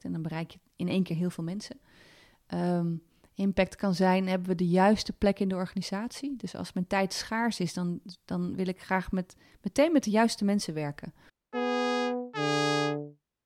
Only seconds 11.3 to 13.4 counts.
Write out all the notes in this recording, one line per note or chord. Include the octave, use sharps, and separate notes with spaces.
B3 G#4
D3 G#4